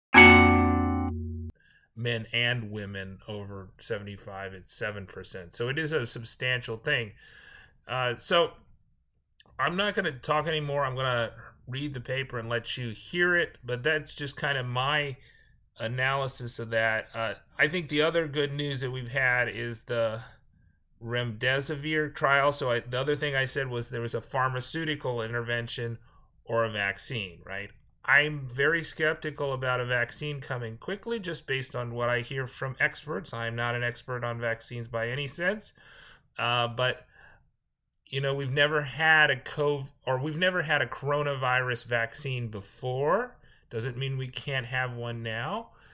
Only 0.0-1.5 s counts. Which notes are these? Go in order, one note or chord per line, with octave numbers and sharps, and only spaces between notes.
F2 A#3 C4 D4 F#4 F#5